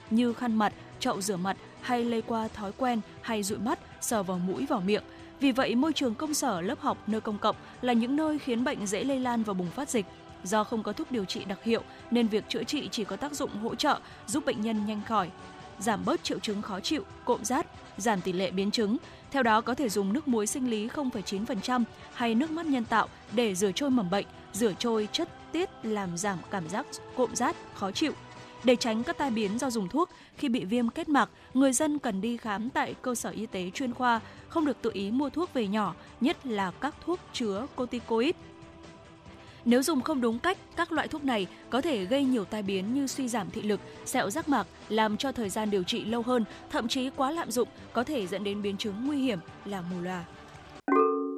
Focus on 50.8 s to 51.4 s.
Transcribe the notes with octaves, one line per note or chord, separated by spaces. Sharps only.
C#4 F#4 A4 A#4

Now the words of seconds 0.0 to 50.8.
như khăn mặt, chậu rửa mặt hay lây qua thói quen hay dụi mắt, sờ vào mũi vào miệng. Vì vậy, môi trường công sở, lớp học, nơi công cộng là những nơi khiến bệnh dễ lây lan và bùng phát dịch. Do không có thuốc điều trị đặc hiệu nên việc chữa trị chỉ có tác dụng hỗ trợ giúp bệnh nhân nhanh khỏi, giảm bớt triệu chứng khó chịu, cộm rát, giảm tỷ lệ biến chứng. Theo đó có thể dùng nước muối sinh lý 0,9% hay nước mắt nhân tạo để rửa trôi mầm bệnh, rửa trôi chất tiết làm giảm cảm giác cộm rát, khó chịu. Để tránh các tai biến do dùng thuốc, khi bị viêm kết mạc, người dân cần đi khám tại cơ sở y tế chuyên khoa, không được tự ý mua thuốc về nhỏ, nhất là các thuốc chứa corticoid nếu dùng không đúng cách, các loại thuốc này có thể gây nhiều tai biến như suy giảm thị lực, sẹo rác mạc, làm cho thời gian điều trị lâu hơn, thậm chí quá lạm dụng có thể dẫn đến biến chứng nguy hiểm là mù loà.